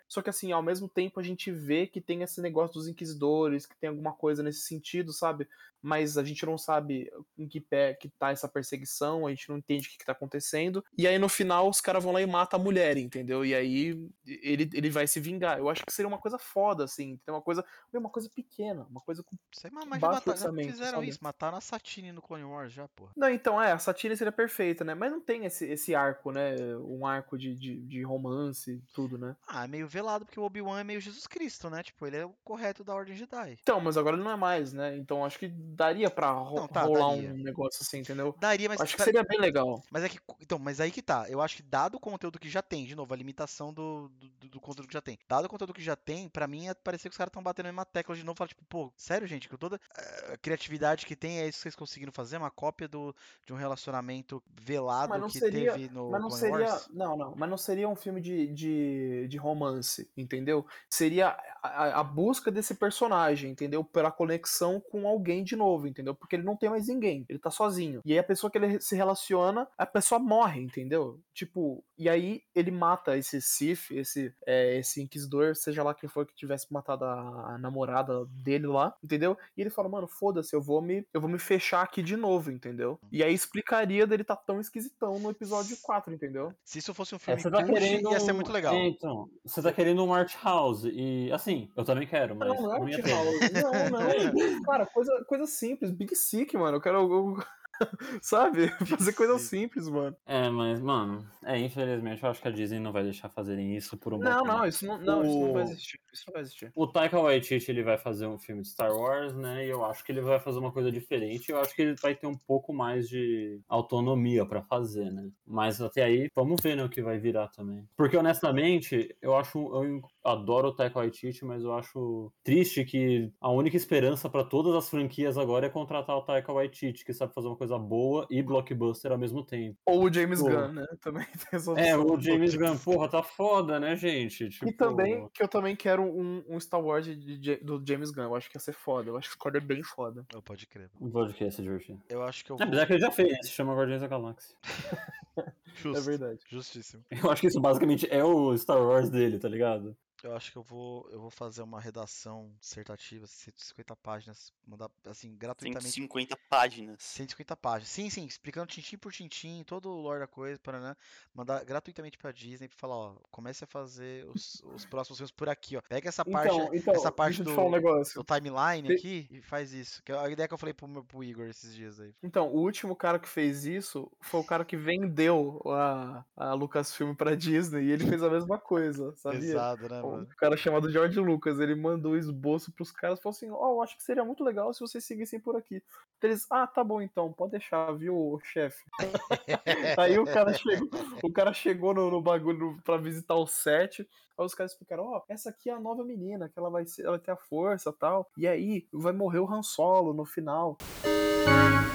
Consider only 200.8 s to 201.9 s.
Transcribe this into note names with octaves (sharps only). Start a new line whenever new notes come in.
D#4 G#4 D5
G#1 C#4 F#6 C#7